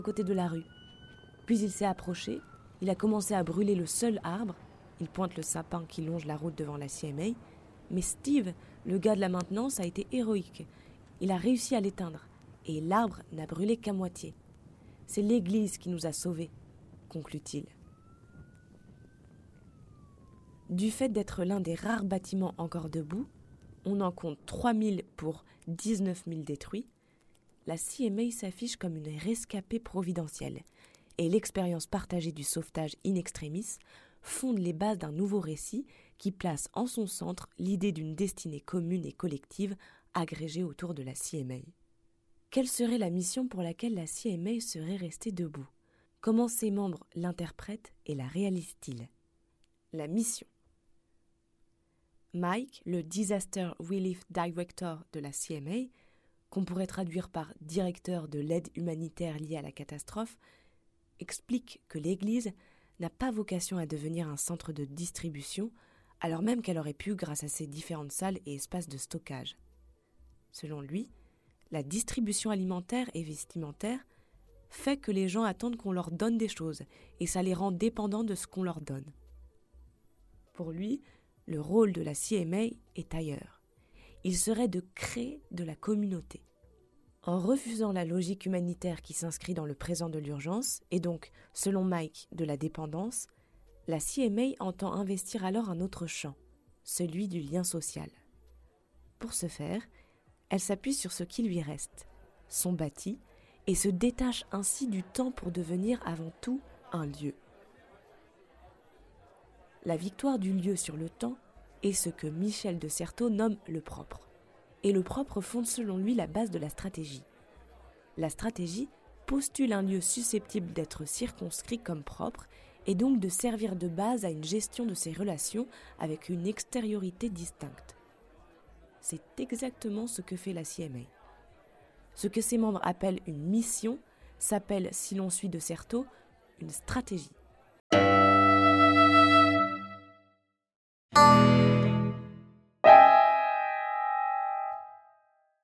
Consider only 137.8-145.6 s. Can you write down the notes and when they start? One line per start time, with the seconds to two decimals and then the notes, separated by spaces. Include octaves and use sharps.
137.92 G2 E5
141.16 E2 B2 G#3 D4
142.84 D#5 E5 G5 G#5